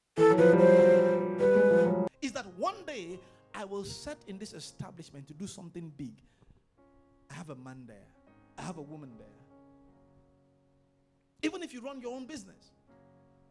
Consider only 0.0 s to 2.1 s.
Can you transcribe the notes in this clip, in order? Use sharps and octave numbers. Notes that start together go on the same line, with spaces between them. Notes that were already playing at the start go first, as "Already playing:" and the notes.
E3 A4
F#3
F3 B4
G3
F#3 C5
F#3
G3 B4
G#3
F3
F#3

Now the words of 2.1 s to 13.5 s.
is that one day I will set in this establishment to do something big. I have a man there, I have a woman there. Even if you run your own business,